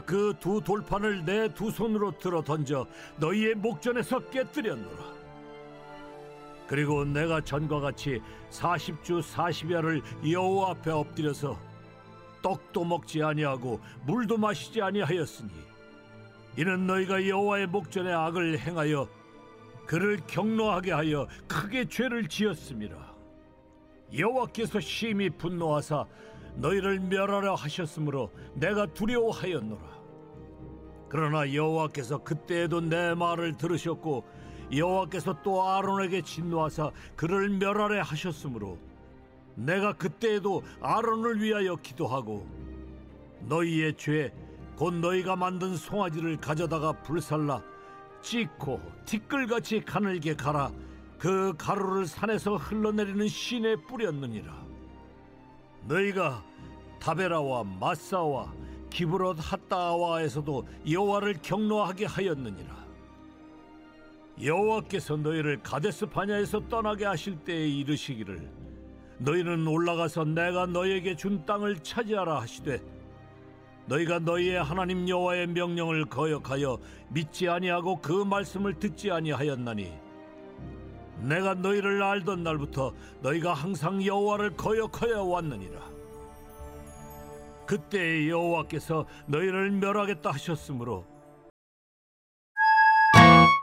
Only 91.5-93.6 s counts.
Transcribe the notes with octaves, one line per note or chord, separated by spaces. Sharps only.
A5 G#6
E2 E3 A#3 C#6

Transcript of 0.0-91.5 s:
그두 돌판을 내두 손으로 들어 던져 너희의 목전에서 깨뜨렸노라. 그리고 내가 전과 같이 40주 40야를 여호와 앞에 엎드려서 떡도 먹지 아니하고 물도 마시지 아니하였으니 이는 너희가 여호와의 목전에 악을 행하여 그를 경노하게 하여 크게 죄를 지었습니다. 여호와께서 심히 분노하사 너희를 멸하려 하셨으므로 내가 두려워하였노라. 그러나 여호와께서 그때에도 내 말을 들으셨고 여호와께서 또 아론에게 진노하사 그를 멸하려 하셨으므로 내가 그때에도 아론을 위하여 기도하고 너희의 죄곧 너희가 만든 송아지를 가져다가 불살라 찢고 티끌같이 가늘게 갈아 그 가루를 산에서 흘러내리는 신에 뿌렸느니라 너희가 다베라와 마사와 기브롯 핫다와에서도 여호와를 경노하게 하였느니라. 여호와께서 너희를 가데스 바냐에서 떠나게 하실 때에 이르시기를 너희는 올라가서 내가 너희에게 준 땅을 차지하라 하시되 너희가 너희의 하나님 여호와의 명령을 거역하여 믿지 아니하고 그 말씀을 듣지 아니하였나니 내가 너희를 알던 날부터 너희가 항상 여호와를 거역하여 왔느니라. 그때 여호와께서 너희를 멸하겠다 하셨으므로